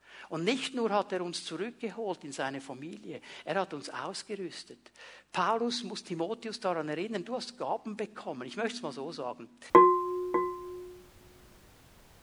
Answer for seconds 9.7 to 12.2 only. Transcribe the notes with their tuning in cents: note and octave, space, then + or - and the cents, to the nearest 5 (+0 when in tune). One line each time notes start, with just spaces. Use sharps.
F#4 -40
F#4 -45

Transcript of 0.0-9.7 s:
Und nicht nur hat er uns zurückgeholt in seine Familie, er hat uns ausgerüstet. Paulus muss Timotheus daran erinnern, du hast Gaben bekommen. Ich möchte es mal so sagen,